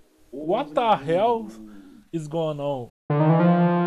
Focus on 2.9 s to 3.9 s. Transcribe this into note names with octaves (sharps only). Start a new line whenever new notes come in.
D3
D#3
E3
F3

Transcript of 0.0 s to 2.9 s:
What the hell is going on?